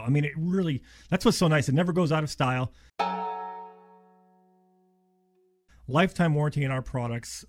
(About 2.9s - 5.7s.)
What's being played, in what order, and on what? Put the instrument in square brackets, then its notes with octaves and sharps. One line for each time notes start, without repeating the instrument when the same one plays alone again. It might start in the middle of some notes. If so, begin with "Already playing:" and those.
[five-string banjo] F#3 A4 F#5 G#5 A#5